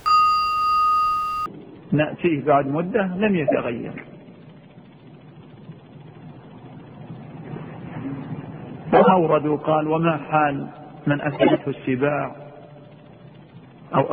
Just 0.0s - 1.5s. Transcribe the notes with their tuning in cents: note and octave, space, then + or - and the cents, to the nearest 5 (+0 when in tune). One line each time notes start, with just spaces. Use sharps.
D#6 -5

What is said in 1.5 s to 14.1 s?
نأتيه بعد مدة لم يتغير. فأوردوا قال وما حال من أكلته السباع أو